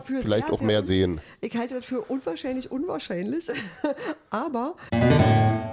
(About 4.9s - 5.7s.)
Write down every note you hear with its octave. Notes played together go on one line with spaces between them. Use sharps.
A#2
B2
D3
A2